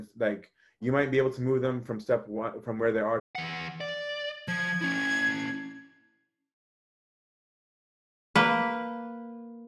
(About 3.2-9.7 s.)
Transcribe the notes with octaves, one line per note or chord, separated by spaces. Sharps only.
E3 F#5
D5
F3 G#6
C#4 E4
A#3 B4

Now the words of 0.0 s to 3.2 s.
like you might be able to move them from step one from where they are